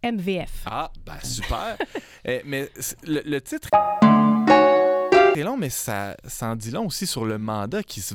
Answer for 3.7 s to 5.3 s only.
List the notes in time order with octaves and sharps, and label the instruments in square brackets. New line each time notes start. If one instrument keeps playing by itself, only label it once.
[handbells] D#5 G#5 D#6
[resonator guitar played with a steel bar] D3 [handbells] A3
[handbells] D#4 G#5 [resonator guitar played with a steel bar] F#4 C#5
[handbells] F#4 [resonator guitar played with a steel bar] G4 E5 F5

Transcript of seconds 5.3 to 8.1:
est long, mais ça, ça en dit long aussi sur le mandat qui se